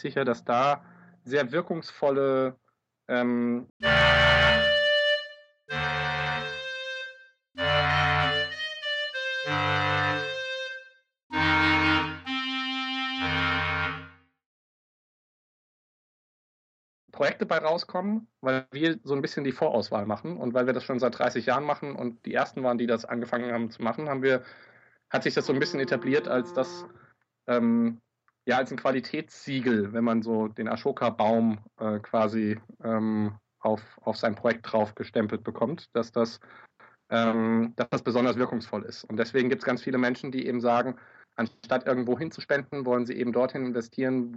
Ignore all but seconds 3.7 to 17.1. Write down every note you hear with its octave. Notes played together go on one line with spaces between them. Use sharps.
D2 C3 D#3 D5
D#2 D3 C5
F2 D3 D5
D#5
D5
D#5
D5
C5
G2 D3
F2 D#3 D#4
C4
F2 D#3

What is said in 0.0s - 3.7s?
sicher, dass da sehr wirkungsvolle ähm,